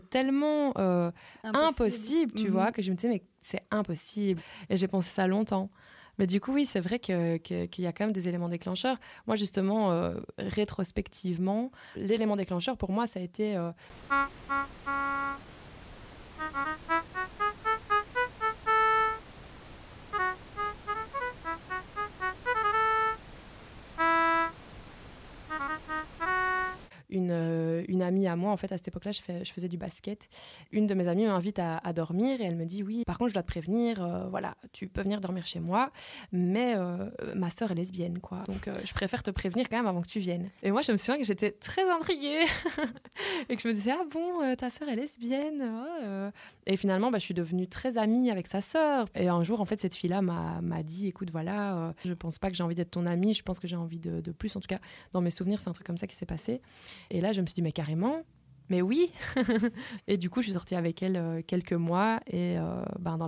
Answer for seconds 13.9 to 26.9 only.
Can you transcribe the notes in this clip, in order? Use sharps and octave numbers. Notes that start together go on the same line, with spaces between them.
C#4
C#4
C#4
D#4
C#4
D#4
E4
F#4
G#4
A4
G#4
B4
A4
A4
G#4
F#4
G#4
G#4
A4
C#5
B4
E4
F#4
G#4
F#4
B4
A4
G#4
A4
E4
D#4
C#4
D#4
D#4
E4
F#4